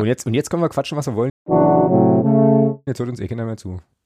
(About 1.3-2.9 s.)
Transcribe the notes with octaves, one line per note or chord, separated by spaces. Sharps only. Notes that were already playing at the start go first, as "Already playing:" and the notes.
A#1 C#3 E3 F#3 D4 F#4
A2 C3 F#3
C#3 A3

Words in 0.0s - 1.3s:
und, jetzt, und jetzt können wir quatschen, was wir wollen.